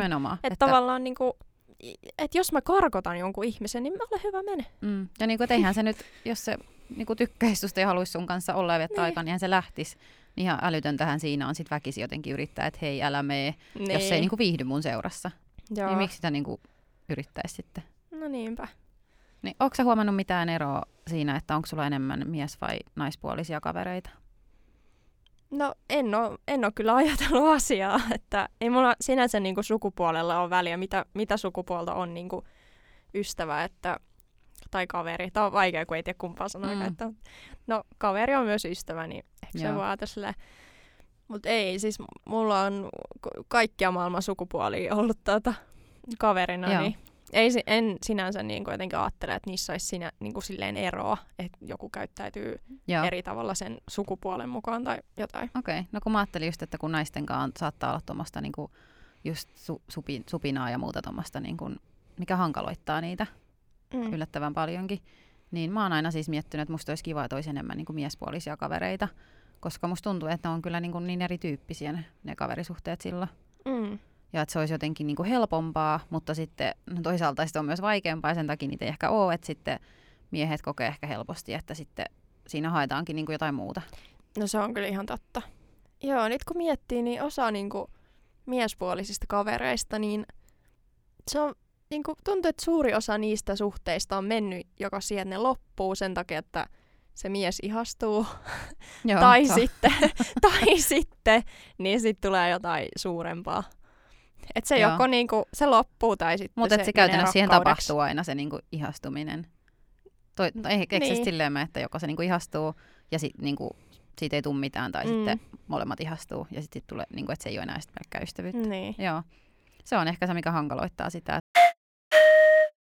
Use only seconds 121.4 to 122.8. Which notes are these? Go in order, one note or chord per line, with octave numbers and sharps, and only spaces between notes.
F5
D#5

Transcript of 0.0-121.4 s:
nimenomaan. että tavallaan niinku, että jos mä karkotan jonkun ihmisen, niin mä olen hyvä mene. Mm. Ja niin kuin, eihän se nyt, jos se niin kuin tykkäisi susta ja haluaisi sun kanssa olla ja viettää Niin. aikaa, niin se lähtisi. Niin ihan älytöntähän siinä on sit väkisin jotenkin yrittää, että hei älä mee, Niin. jos se ei niin kuin viihdy mun seurassa. Joo. Niin miksi sitä niin kuin yrittäisi sitten? No niinpä. Niin, onko sä huomannut mitään eroa siinä, että onko sulla enemmän mies- vai naispuolisia kavereita? No en ole, en ole kyllä ajatellut asiaa, että ei mulla sinänsä niin kuin sukupuolella ole väliä, mitä, mitä sukupuolta on niin kuin ystävä että, tai kaveri. Tämä on vaikea, kun ei tiedä kumpaa sanoa. Mm. Että, no kaveri on myös ystävä, niin ehkä se Joo. voi ajatella Mutta ei, siis mulla on kaikkia maailman sukupuolia ollut tuota, kaverina, Joo. niin ei, en sinänsä niin kuin jotenkin ajattele, että niissä olisi siinä, niin kuin silleen eroa, että joku käyttäytyy Joo. eri tavalla sen sukupuolen mukaan tai jotain. Okei, okay. no kun mä ajattelin just, että kun naisten kanssa saattaa olla tuommoista niinku just su, supi, supinaa ja muuta tuommoista, niinku, mikä hankaloittaa niitä Mm. yllättävän paljonkin, niin mä oon aina siis miettinyt, että musta olisi kiva, että olisi enemmän niinku miespuolisia kavereita, koska musta tuntuu, että ne on kyllä niinku niin erityyppisiä ne, ne kaverisuhteet silloin. Mm. Ja että se olisi jotenkin niinku helpompaa, mutta sitten no toisaalta sitten on myös vaikeampaa ja sen takia niitä ei ehkä ole, että sitten miehet kokee ehkä helposti, että sitten siinä haetaankin niinku jotain muuta. No se on kyllä ihan totta. Joo, nyt kun miettii, niin osa niinku miespuolisista kavereista, niin se on, niinku, tuntuu, että suuri osa niistä suhteista on mennyt joko siihen, että ne loppuu sen takia, että se mies ihastuu, Joo, tai, sitten, tai sitten, niin sitten tulee jotain suurempaa. Että se Joo. joko niinku, se loppuu tai sitten Mutta se se, se käytännössä siihen tapahtuu aina se niinku ihastuminen. Toi, no, ei, eikö niin. Niin. silleen mene, että joko se niinku ihastuu ja sit, niinku, siitä ei tule mitään, tai mm. Sitten molemmat ihastuu ja sitten tulee, niinku, että se ei ole enää sitten pelkkää ystävyyttä. Niin. Joo. Se on ehkä se, mikä hankaloittaa sitä.